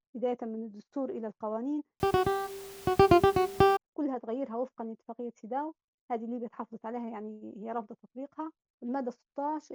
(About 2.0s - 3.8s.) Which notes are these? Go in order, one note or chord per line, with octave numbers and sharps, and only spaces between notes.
G4
F#4
G4
F#4
G4
F4
G4
F#4
G4